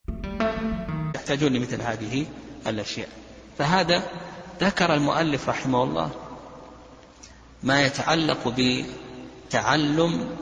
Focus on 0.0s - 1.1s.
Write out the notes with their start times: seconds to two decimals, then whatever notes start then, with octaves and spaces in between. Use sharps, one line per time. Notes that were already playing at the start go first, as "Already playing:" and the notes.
0.08 A3
0.23 G3
0.40 A3
0.56 A3
0.72 F#3
0.88 D#3